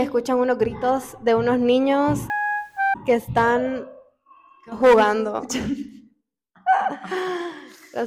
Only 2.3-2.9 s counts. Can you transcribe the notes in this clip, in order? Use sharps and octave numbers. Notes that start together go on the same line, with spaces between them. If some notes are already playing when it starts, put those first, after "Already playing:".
Already playing: G#5
G5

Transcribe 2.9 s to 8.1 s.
que están jugando. Lo